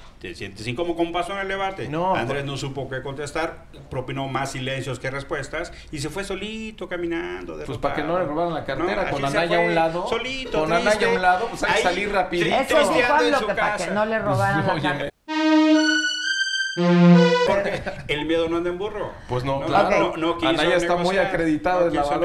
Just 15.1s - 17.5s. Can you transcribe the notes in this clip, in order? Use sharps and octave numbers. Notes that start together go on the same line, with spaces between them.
D#4
F#6
G6
F3
B4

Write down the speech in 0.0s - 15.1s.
te sientes incómodo como pasó en el debate. No, Andrés no supo qué contestar, propinó más silencios que respuestas y se fue solito caminando. Pues para que no le robaran la cartera, No, con Anaya a un lado. solito, con triste. Anaya a un lado, pues hay que salir rapidito. Eso AMLO su que para que no le robaran la Pues, cartera.